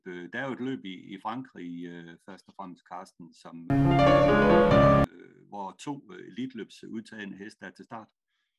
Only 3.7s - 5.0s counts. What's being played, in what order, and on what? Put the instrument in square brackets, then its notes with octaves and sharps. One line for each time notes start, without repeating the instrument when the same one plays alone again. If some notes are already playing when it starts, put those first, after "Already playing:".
Already playing: [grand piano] C#3
F3
F5
D5
D4 C#5
G#3
B4
F3 C#5
C#2 D5